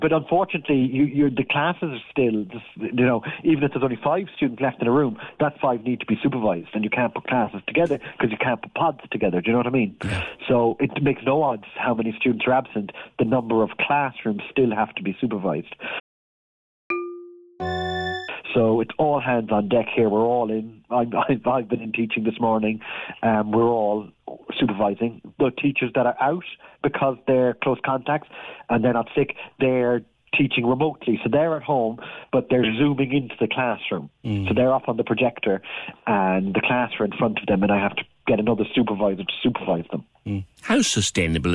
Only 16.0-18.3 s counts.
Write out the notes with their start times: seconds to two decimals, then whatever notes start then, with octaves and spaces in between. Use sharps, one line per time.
16.90 F4
17.60 F2 F#4 A6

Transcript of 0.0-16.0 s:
but unfortunately, you, you, the classes are still, you know, even if there's only five students left in a room, that five need to be supervised, and you can't put classes together because you can't put pods together. Do you know what I mean? Yeah. So it makes no odds how many students are absent. The number of classrooms still have to be supervised.